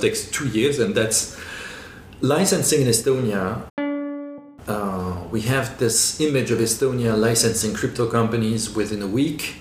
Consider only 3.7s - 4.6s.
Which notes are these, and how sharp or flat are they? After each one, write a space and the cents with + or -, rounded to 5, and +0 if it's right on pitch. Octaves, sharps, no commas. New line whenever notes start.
D4 -40